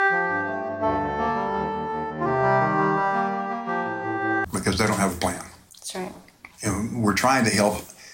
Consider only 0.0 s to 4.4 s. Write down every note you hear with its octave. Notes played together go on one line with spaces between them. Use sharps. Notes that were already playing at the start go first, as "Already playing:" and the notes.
Already playing: G4
F3
G2
A3
G2
D2 A4
D2
A#3
G3
D#2
D#2
D#2
D#2
F4
C3 G4
G3
D#3
G3
G3
A#3
A#3
A#3
F3 G4
A2
A2
A2